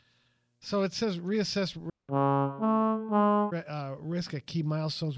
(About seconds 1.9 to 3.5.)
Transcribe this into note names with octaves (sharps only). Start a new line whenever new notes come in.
C#3
A3
G#3